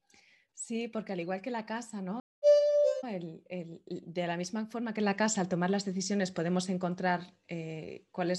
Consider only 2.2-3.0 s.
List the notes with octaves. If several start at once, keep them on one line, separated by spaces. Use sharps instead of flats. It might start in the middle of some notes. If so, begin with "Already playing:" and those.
D5
C5